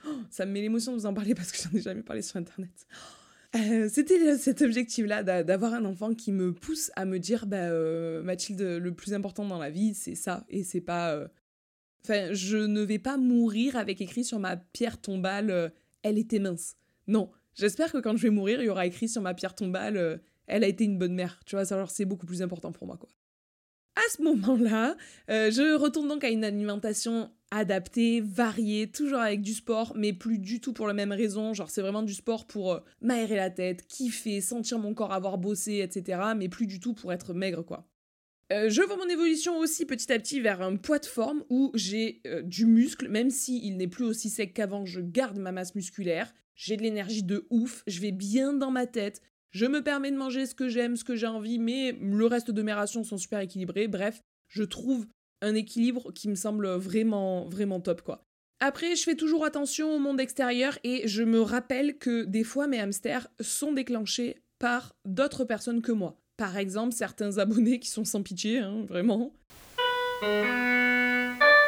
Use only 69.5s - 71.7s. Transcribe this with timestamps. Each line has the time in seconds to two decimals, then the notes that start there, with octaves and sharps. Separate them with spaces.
69.78 B4
70.22 G#3
70.42 B3
71.41 D5